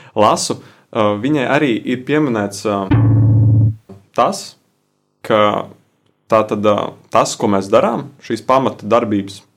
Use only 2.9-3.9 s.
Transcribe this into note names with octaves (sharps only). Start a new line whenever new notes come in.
F#1 A2 C#4 D4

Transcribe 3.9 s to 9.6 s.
tas, ka tā tad, tas, ko mēs darām, šīs pamata darbības,